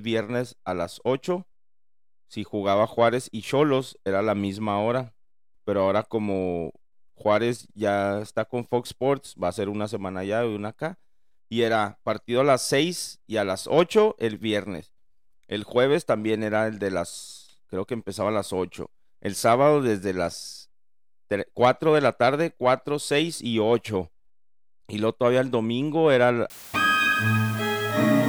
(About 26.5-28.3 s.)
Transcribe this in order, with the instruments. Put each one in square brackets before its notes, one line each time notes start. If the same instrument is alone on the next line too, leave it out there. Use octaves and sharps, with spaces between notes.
[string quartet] D#6 G6 G#6
A2
G#4 E5 G#5
B2 D#3 A3 C#4 D#5 A#6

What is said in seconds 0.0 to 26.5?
viernes a las 8, si jugaba Juárez y Cholos, era la misma hora, pero ahora como Juárez ya está con Fox Sports, va a ser una semana allá y una acá. Y era partido a las 6 y a las 8 el viernes. El jueves también era el de las, creo que empezaba a las 8. El sábado desde las 4 de la tarde, 4, 6 y 8. Y luego todavía el domingo era